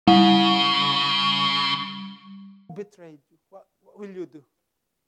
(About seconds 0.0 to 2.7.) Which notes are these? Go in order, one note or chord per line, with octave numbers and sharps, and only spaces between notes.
C#3 G3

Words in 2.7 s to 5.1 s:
betrayed you, what, what will you do?